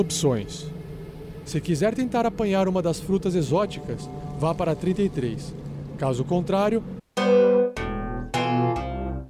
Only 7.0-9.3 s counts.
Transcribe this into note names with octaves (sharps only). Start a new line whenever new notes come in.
G3 B3 B4 C5
E1 A2
B2 E3 F4 A4
C2 F3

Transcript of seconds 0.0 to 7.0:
opções. Se quiser tentar apanhar uma das frutas exóticas, vá para 33. Caso contrário,